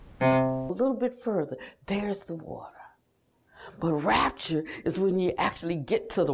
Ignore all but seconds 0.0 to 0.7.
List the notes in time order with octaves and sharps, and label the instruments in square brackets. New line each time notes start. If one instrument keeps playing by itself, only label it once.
[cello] C3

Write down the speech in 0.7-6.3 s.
little bit further, there's the water. But rapture is when you actually get to the